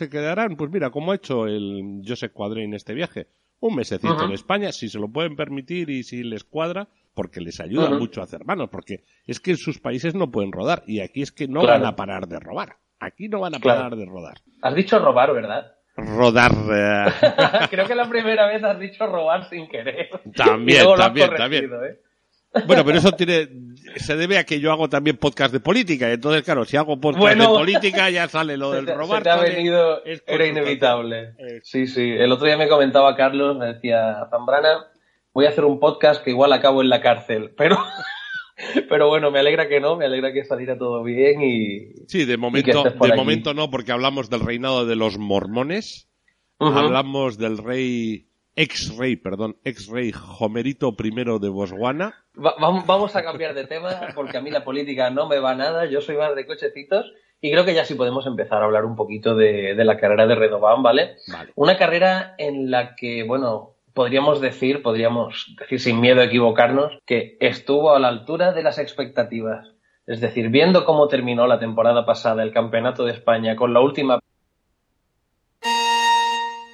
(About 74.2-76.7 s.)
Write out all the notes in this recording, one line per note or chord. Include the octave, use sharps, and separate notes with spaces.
A#3 A#5